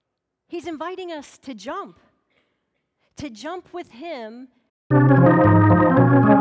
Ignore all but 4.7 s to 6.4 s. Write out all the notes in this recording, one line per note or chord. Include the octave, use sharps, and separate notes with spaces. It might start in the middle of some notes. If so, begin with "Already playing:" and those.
C3 D4
C#4
F3
D#4
G#2
F3
C4
B2 C#4
G#3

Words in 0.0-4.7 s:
He's inviting us to jump, to jump with him